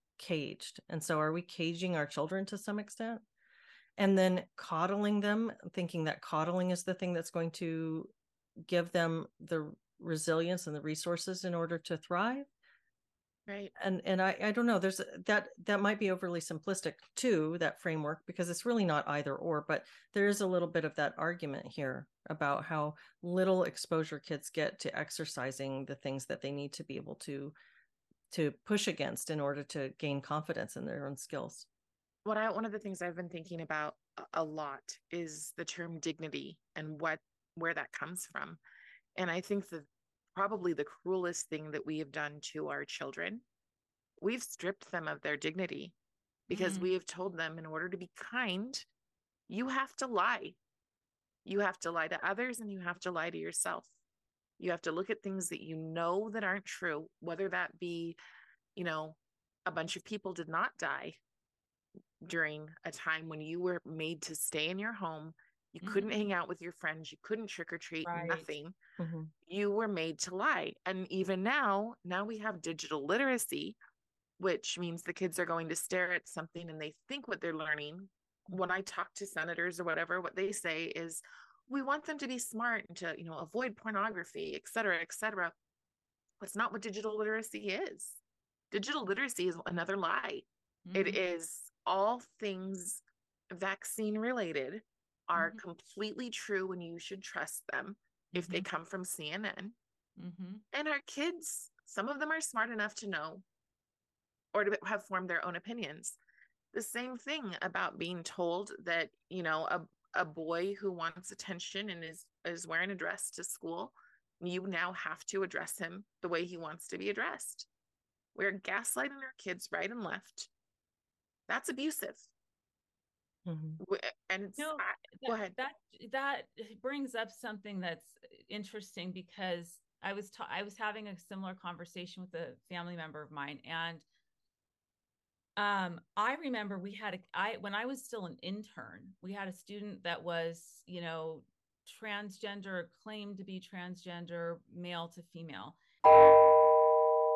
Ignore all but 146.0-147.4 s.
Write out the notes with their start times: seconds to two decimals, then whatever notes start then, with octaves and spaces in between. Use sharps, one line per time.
146.04 A#4 D#5 G5 B5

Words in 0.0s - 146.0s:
caged. And so, are we caging our children to some extent? And then coddling them, thinking that coddling is the thing that's going to give them the resilience and the resources in order to thrive right. And and i i don't know there's that that might be overly simplistic too that framework because it's really not either or but there is a little bit of that argument here about how little exposure kids get to exercising the things that they need to be able to to push against in order to gain confidence in their own skills. What i one of the things i've been thinking about a lot is the term dignity and what where that comes from. And i think that probably the cruelest thing that we have done to our children. We've stripped them of their dignity because mm. we have told them in order to be kind, you have to lie. You have to lie to others and you have to lie to yourself. You have to look at things that you know that aren't true, whether that be, you know, a bunch of people did not die during a time when you were made to stay in your home you mm-hmm. couldn't hang out with your friends. You couldn't trick or treat, right. nothing. Mm-hmm. You were made to lie. And even now, now we have digital literacy, which means the kids are going to stare at something and they think what they're learning. When I talk to senators or whatever, what they say is, we want them to be smart and to, you know, avoid pornography, et cetera, et cetera. That's not what digital literacy is. Digital literacy is another lie. Mm-hmm. It is all things vaccine related are mm-hmm. completely true and you should trust them mm-hmm. if they mm-hmm. come from CNN. Mm-hmm. And our kids, some of them are smart enough to know or to have formed their own opinions. The same thing about being told that, you know, a, a boy who wants attention and is is wearing a dress to school, you now have to address him the way he wants to be addressed. We're gaslighting our kids right and left. That's abusive. Mm-hmm. And no, I, go ahead. That that brings up something that's interesting because I was ta- I was having a similar conversation with a family member of mine, and um, I remember we had a I when I was still an intern, we had a student that was you know transgender, claimed to be transgender, male to female,